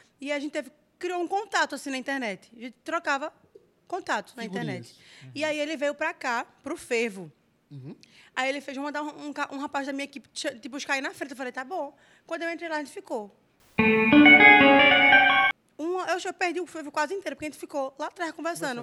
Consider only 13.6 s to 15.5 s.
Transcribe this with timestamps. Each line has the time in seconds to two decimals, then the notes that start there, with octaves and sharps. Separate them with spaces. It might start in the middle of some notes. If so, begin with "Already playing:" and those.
13.79 A3
14.13 D4
14.26 F#5
14.40 G#4
14.61 C#4
14.79 D5
14.91 F#5
15.12 G5
15.30 C#6